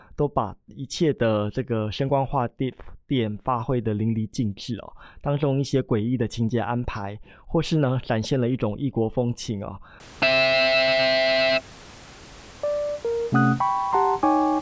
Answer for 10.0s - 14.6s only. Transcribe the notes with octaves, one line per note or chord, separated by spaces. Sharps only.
C4 E5
D5
A#4
C3 A3 C#4 F#5 D#6 F#6
G5 B5 C#6
G4 F#5 A5 A#5 C6
D#4 C#5 G5 G#5 C#6 D6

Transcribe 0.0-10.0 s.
都把一切的这个声光化电电发挥的淋漓尽致哦。当中一些诡异的情节安排，或是呢展现了一种异国风情啊，